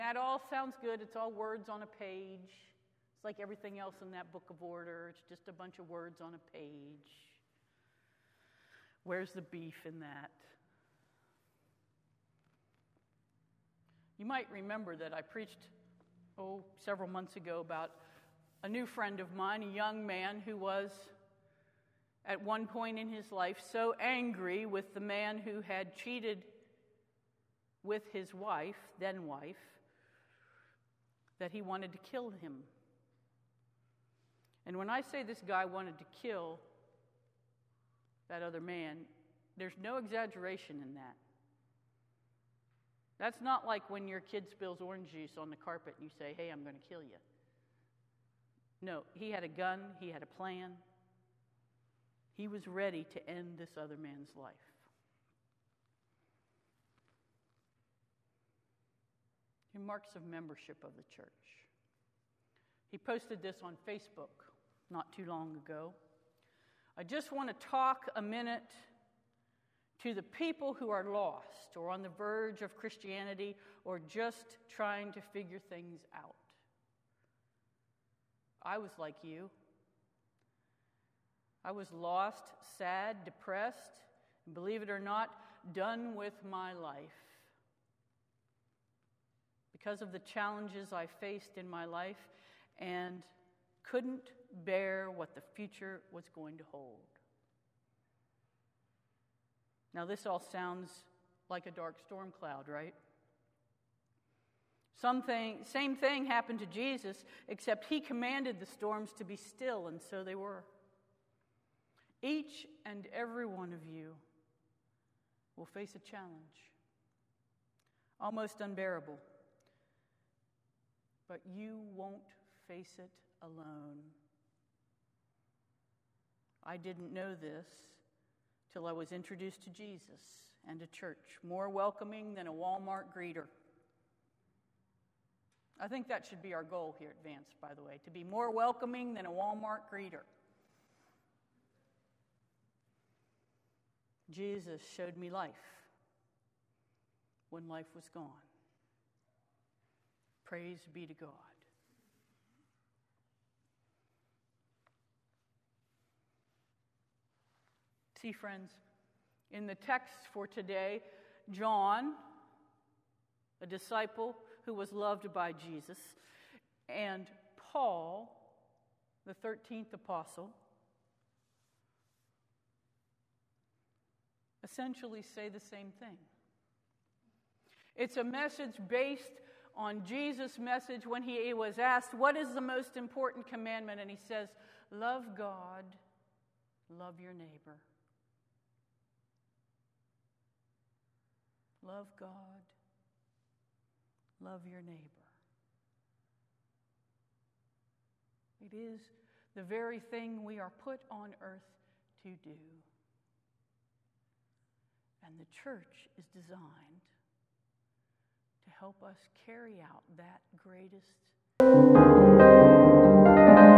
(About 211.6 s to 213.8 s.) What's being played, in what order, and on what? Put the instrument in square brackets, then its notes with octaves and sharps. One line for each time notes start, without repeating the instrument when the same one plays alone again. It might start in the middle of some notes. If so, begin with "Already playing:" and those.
Already playing: [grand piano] C4 [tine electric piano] B4
[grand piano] D3
[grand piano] D#2 [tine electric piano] G#4 C5
[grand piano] G3
[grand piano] C4 [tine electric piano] C5 D#5
[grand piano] D3
D#2
G3
[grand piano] D4 [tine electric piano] F5
[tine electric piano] D#5
[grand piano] G#3 [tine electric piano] D5
[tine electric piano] C5 D#5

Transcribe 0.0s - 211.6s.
That all sounds good. It's all words on a page. It's like everything else in that book of order, it's just a bunch of words on a page. Where's the beef in that? You might remember that I preached, oh, several months ago about a new friend of mine, a young man who was, at one point in his life, so angry with the man who had cheated with his wife, then wife, that he wanted to kill him. And when I say this guy wanted to kill, that other man, there's no exaggeration in that. That's not like when your kid spills orange juice on the carpet and you say, hey, I'm going to kill you. No, he had a gun, he had a plan. He was ready to end this other man's life. Your marks of membership of the church. He posted this on Facebook not too long ago. I just want to talk a minute to the people who are lost or on the verge of Christianity or just trying to figure things out. I was like you. I was lost, sad, depressed, and believe it or not, done with my life. Because of the challenges I faced in my life and couldn't bear what the future was going to hold. Now, this all sounds like a dark storm cloud, right? Something, same thing happened to Jesus, except he commanded the storms to be still, and so they were. Each and every one of you will face a challenge, almost unbearable, but you won't face it alone. I didn't know this till I was introduced to Jesus and a church more welcoming than a Walmart greeter. I think that should be our goal here at Vance, by the way, to be more welcoming than a Walmart greeter. Jesus showed me life when life was gone. Praise be to God. See, friends, in the text for today, John, a disciple who was loved by Jesus, and Paul, the 13th apostle, essentially say the same thing. It's a message based on Jesus' message when he was asked, What is the most important commandment? And he says, Love God, love your neighbor. Love God. Love your neighbor. It is the very thing we are put on earth to do. And the church is designed to help us carry out that greatest